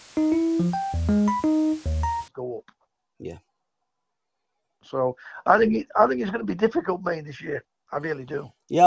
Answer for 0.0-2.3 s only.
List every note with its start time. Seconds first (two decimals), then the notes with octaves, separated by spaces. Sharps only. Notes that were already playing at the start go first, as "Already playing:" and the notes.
0.17 D#4
0.32 E4
0.59 F3
0.73 G5
0.94 E2
1.09 G#3
1.28 B5
1.44 D#4
1.86 D#2
2.03 A#5